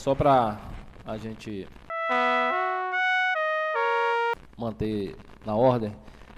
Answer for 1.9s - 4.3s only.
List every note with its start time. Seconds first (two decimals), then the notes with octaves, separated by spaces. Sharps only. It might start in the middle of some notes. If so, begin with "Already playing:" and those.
Already playing: E5
2.10 B3
2.51 F#4
2.93 F#5
3.35 D#5
3.76 A#4 C#5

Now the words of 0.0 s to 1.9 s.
Só para a gente